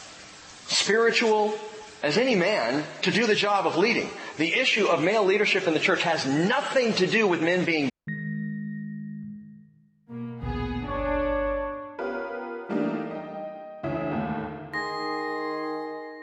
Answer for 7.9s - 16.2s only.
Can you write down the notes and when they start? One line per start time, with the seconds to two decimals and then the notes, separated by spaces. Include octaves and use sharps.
8.07 D#3 G#3 A#6
10.10 B2 A#3
10.42 A1 D2 A#2 B3 G#4
10.85 G1 D4 C#5
11.99 B3 C#4 F4 G4 A#4 B4
12.69 E3 G3 A3 A#3 D4 D#4
13.11 D#5 G5
13.83 D2 E3 C#4 E4 E5 D#6
14.11 D#2 A2 D#3 A3 A#3
14.74 D#3 G#4 C6 A#6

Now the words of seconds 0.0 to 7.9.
spiritual as any man to do the job of leading. The issue of male leadership in the church has nothing to do with men being